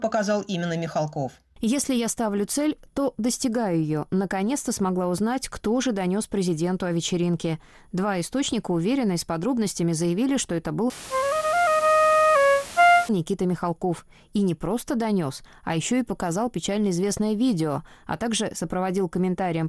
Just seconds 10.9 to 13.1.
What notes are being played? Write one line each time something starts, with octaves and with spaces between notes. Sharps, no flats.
C5
C#5
D#5
D#5
F5
D#5
D#5
C#5
F5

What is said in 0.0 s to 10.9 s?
показал именно Михалков. Если я ставлю цель, то достигаю ее. Наконец-то смогла узнать, кто же донес президенту о вечеринке. Два источника, уверенные с подробностями, заявили, что это был